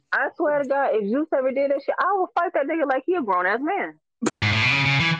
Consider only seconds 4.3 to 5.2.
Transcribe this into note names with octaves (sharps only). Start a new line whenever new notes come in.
G#2
A2
B2
C#3
C#3
E3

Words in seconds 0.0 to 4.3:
I swear to God, if Zeus ever did that shit, I would fight that nigga like he a grown ass man.